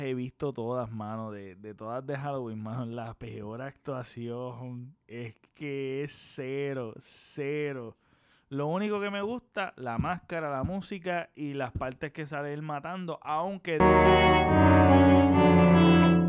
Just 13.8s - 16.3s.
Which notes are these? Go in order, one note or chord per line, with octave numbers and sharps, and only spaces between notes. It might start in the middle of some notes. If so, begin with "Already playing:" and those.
Already playing: D#2 D#3 F#3
F#4
F#2 D3 F#3 D#4
C#4
F2 D3 F#3 D4
E4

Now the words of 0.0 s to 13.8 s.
he visto todas, mano, de, de todas de Halloween, mano. La peor actuación es que es cero, cero. Lo único que me gusta, la máscara, la música y las partes que sale él matando. Aunque